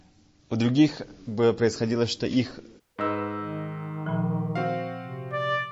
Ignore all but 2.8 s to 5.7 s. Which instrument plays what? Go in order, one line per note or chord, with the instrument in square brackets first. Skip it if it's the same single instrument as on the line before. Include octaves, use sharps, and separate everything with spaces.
[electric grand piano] G#2 D#5 E6 [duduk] B4
[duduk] D#3
[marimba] A#2 F3
[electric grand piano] C4 F#4 F5
[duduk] C3
[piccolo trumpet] D5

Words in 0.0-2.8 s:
У других было, происходило, что их